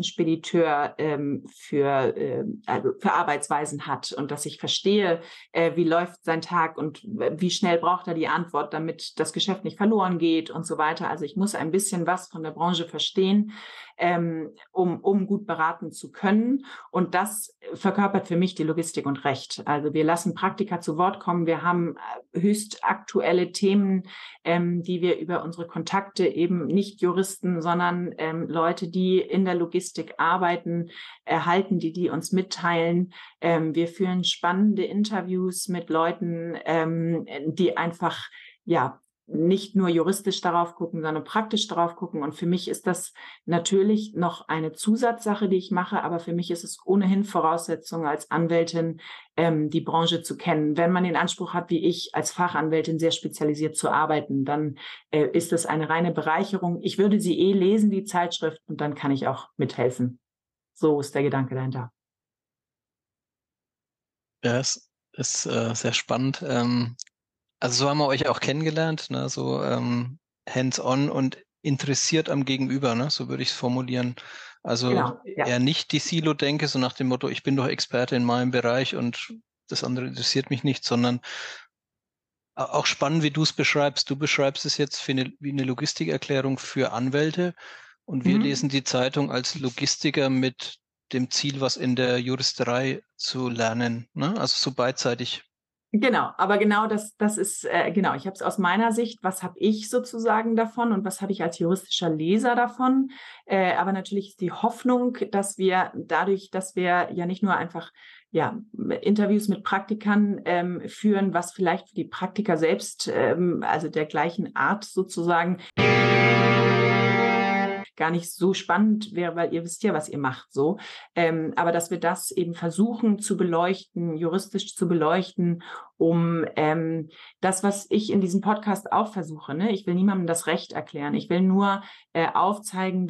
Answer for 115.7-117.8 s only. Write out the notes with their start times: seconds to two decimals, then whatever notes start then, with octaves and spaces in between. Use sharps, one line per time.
115.79 B2 G3 A#3 F4 F#4 G#4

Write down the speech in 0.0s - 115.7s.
Spediteur ähm, für, äh, also für Arbeitsweisen hat und dass ich verstehe, äh, wie läuft sein Tag und wie schnell braucht er die Antwort, damit das Geschäft nicht verloren geht und so weiter. Also ich muss ein bisschen was von der Branche verstehen, ähm, um, um gut beraten zu können. Und das verkörpert für mich die Logistik und Recht. Also wir lassen Praktika zu Wort kommen. Wir haben äh, höchst aktuelle Themen, ähm, die wir über unsere Kontakte eben nicht Juristen, sondern ähm, Leute, die in der Logistik arbeiten, erhalten, die die uns mitteilen. Ähm, wir führen spannende Interviews mit Leuten, ähm, die einfach ja nicht nur juristisch darauf gucken, sondern praktisch darauf gucken. Und für mich ist das natürlich noch eine Zusatzsache, die ich mache, aber für mich ist es ohnehin Voraussetzung als Anwältin, ähm, die Branche zu kennen. Wenn man den Anspruch hat, wie ich als Fachanwältin sehr spezialisiert zu arbeiten, dann äh, ist das eine reine Bereicherung. Ich würde sie eh lesen, die Zeitschrift, und dann kann ich auch mithelfen. So ist der Gedanke dahinter. Ja, es ist äh, sehr spannend. Ähm, also so haben wir euch auch kennengelernt, ne? so ähm, hands-on und interessiert am Gegenüber, ne? so würde ich es formulieren. Also genau, ja. eher nicht die Silo-Denke, so nach dem Motto, ich bin doch Experte in meinem Bereich und das andere interessiert mich nicht, sondern auch spannend, wie du es beschreibst. Du beschreibst es jetzt eine, wie eine Logistikerklärung für Anwälte und wir mhm. lesen die Zeitung als Logistiker mit dem Ziel, was in der Juristerei zu lernen. Ne? Also so beidseitig Genau, aber genau das, das ist, äh, genau, ich habe es aus meiner Sicht, was habe ich sozusagen davon und was habe ich als juristischer Leser davon? Äh, aber natürlich ist die Hoffnung, dass wir dadurch, dass wir ja nicht nur einfach ja, Interviews mit Praktikern ähm, führen, was vielleicht für die Praktiker selbst, ähm, also der gleichen Art sozusagen,